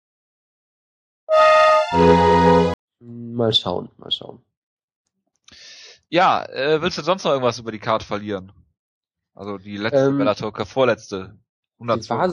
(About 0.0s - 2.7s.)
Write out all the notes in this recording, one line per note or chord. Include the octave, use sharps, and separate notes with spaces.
D#5 F5 A5
F2 G#4 B4 A#5